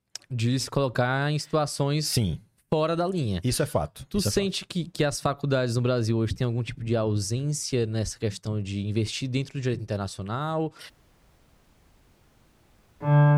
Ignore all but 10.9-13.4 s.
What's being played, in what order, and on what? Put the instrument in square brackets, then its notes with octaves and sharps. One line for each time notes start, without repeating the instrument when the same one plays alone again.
[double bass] D3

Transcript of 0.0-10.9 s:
de se colocar em situações Sim fora da linha. Isso é fato. Tu Isso é sente é fato. Que, que as faculdades no Brasil hoje têm algum tipo de ausência nessa questão de investir dentro do direito internacional?